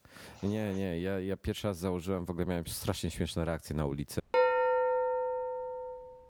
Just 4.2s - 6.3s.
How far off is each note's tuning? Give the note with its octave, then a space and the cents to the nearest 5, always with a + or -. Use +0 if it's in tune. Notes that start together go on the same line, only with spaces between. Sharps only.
B4 +35 A#5 -35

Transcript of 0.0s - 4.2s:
Nie, nie, ja, ja pierwszy raz założyłem, w ogóle miałem strasznie śmieszne reakcje na ulicy